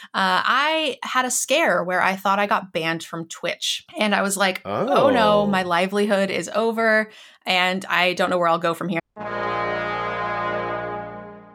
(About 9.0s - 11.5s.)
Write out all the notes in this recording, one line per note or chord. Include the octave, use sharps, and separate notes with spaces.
A#1 G#3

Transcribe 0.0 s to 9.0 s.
I had a scare where I thought I got banned from Twitch. And I was like, oh, oh no, my livelihood is over and I don't know where I'll go from here.